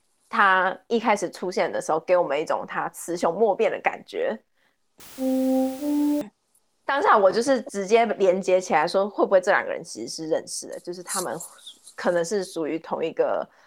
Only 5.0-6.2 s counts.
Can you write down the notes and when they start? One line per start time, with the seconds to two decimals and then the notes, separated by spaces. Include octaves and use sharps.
5.20 C4
5.80 D4